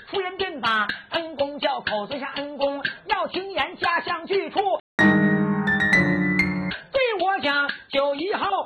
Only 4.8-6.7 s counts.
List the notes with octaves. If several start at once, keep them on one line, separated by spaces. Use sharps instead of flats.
G2 D#3 G#3 A#6
A6
A#6
F#2 D3 F3 B6
C7